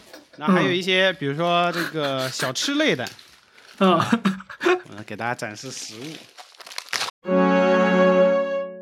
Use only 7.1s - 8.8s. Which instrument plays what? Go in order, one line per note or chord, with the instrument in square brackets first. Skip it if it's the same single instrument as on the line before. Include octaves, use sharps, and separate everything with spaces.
[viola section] F#3 A3 C#4 C#5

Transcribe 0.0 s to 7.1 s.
那还有一些比如说这个小吃类的，嗯，给大家展示食物。